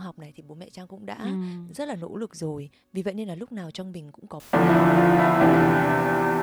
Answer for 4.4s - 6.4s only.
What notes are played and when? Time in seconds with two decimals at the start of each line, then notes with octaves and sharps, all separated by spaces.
4.53 E2 D3 F3 D4
4.68 E4
4.75 D4
4.97 F4
5.19 E4
5.40 E2 C3 E3 D4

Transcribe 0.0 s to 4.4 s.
học này thì bố mẹ trang cũng đã ừ. rất là nỗ lực rồi vì vậy nên là lúc nào trong mình cũng có